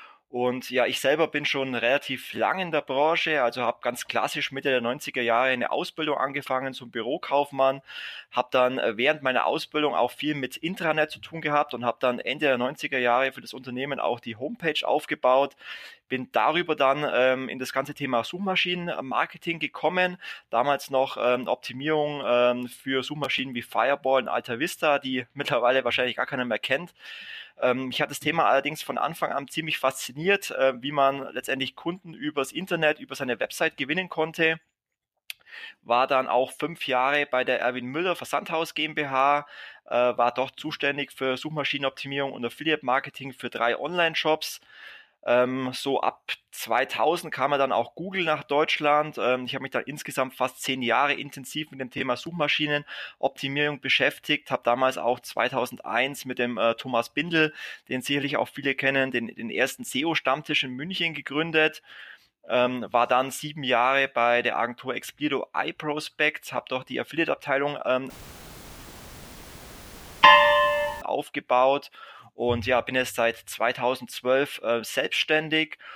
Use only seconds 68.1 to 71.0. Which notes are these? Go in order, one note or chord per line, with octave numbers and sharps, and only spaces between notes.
D5 A5 A#5 C6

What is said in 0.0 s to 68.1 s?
Und ja, ich selber bin schon relativ lang in der Branche, also habe ganz klassisch Mitte der 90er Jahre eine Ausbildung angefangen zum Bürokaufmann, habe dann äh, während meiner Ausbildung auch viel mit Intranet zu tun gehabt und habe dann Ende der 90er Jahre für das Unternehmen auch die Homepage aufgebaut bin darüber dann ähm, in das ganze Thema Suchmaschinenmarketing gekommen. Damals noch ähm, Optimierung ähm, für Suchmaschinen wie Fireball und Alta Vista, die mittlerweile wahrscheinlich gar keiner mehr kennt. Ähm, mich hat das Thema allerdings von Anfang an ziemlich fasziniert, äh, wie man letztendlich Kunden übers Internet, über seine Website gewinnen konnte war dann auch fünf Jahre bei der Erwin Müller Versandhaus GmbH, äh, war dort zuständig für Suchmaschinenoptimierung und Affiliate Marketing für drei Online-Shops. Ähm, so ab 2000 kam er dann auch Google nach Deutschland. Ähm, ich habe mich da insgesamt fast zehn Jahre intensiv mit dem Thema Suchmaschinenoptimierung beschäftigt. Habe damals auch 2001 mit dem äh, Thomas Bindel, den sicherlich auch viele kennen, den, den ersten SEO-Stammtisch in München gegründet. Ähm, war dann sieben Jahre bei der Agentur Explido iProspect, habe dort die Affiliate-Abteilung ähm,